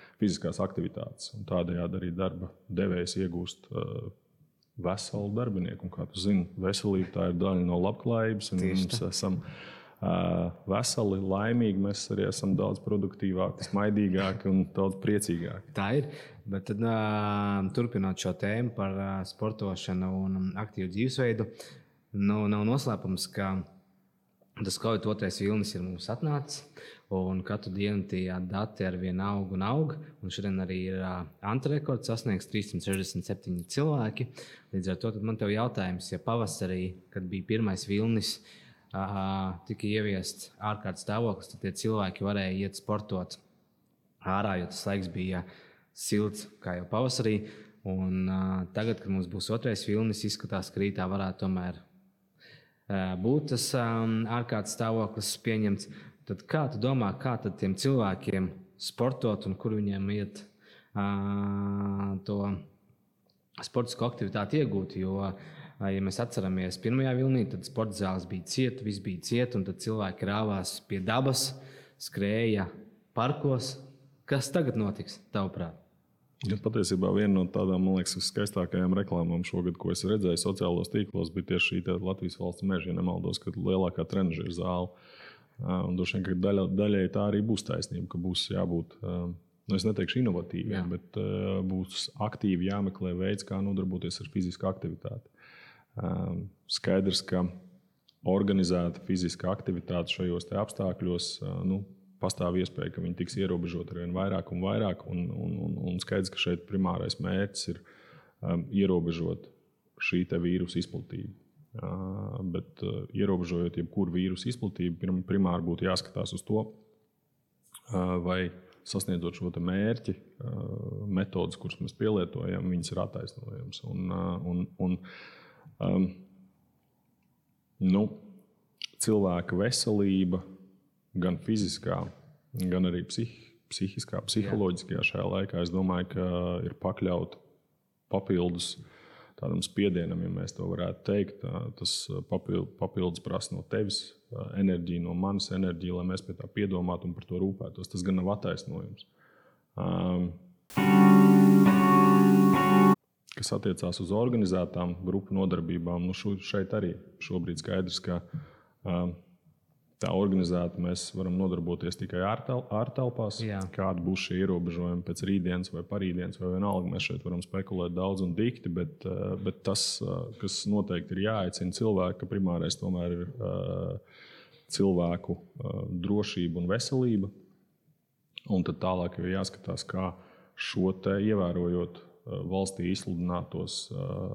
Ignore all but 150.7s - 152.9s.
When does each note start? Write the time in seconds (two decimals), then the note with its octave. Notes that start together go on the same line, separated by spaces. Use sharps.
150.77 D3 G3 C#4 F#4 C#5
151.66 D3 G3 C#4 F#4 C#5
152.54 D3 G3 C#4 F#4 C#5